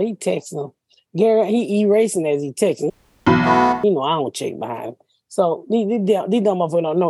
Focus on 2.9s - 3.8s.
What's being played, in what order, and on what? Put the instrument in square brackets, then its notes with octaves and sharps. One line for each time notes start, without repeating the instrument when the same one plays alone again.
[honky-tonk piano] B1 E3 B5
[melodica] A3 B3